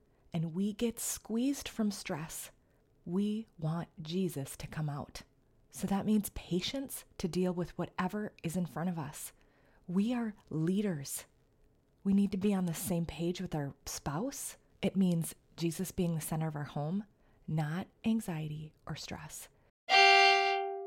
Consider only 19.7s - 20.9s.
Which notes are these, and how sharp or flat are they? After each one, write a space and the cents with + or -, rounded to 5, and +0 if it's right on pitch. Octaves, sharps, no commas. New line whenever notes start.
G4 +0 F5 +0